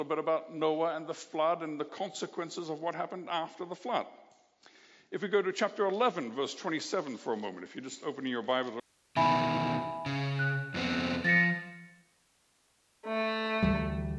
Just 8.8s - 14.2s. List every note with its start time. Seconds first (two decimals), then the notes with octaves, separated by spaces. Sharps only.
9.16 B2 D#3 E3 E5 G#5 B5
10.06 C#3
10.39 F#6
10.74 F2 B3 C4
11.24 F3 A6 A#6 C#7
13.06 A3
13.62 D2 E3 G3